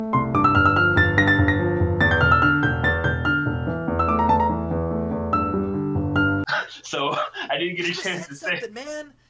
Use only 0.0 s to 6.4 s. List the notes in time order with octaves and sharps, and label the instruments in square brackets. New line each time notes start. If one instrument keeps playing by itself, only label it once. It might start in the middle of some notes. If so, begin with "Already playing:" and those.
Already playing: [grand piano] A3
C2 C6
G2 D6
E6
G1 F6
E6
F3 F6
G1 A6
G2 A#6
A6
G1
A#6
F3
G1
E2 A6
G6
E1 F6
E6
D3 F6
E1 G6
E2 A6
E1 G6
D3 F6
E1
E3
E2
E6
A3 D6
A#5
E2 A5
A#5
E3
E2
A3
E2
G2 E6
G3
D3
G1
G2 F6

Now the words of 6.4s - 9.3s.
so I didn't get a chance to say. man.